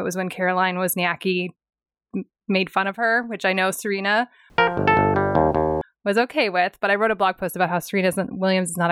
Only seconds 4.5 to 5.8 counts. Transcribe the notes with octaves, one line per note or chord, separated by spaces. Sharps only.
F3 A#4
G1
A4
G1
G3
D#2
D#2